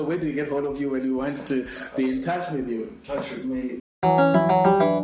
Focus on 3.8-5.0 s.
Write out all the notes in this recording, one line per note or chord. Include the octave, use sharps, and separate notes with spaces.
E3 F#3
C#4
F#3 E4
F#3
F#3 G3
E3 D4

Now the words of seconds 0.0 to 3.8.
Where do we get hold of you when we want to be in touch with you? Touch with me.